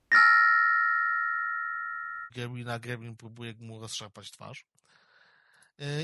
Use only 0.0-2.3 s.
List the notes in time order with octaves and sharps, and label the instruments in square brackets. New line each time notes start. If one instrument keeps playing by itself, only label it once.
[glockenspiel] E6 F6 A6 A#6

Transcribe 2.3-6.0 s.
gremlina, gremlin próbuje mu rozszarpać twarz. Yy,